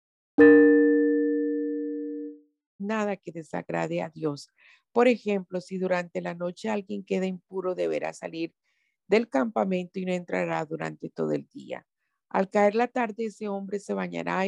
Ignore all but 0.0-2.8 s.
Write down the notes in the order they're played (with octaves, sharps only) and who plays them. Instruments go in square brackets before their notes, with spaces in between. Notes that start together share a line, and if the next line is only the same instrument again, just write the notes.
[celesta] D4 A#4 A6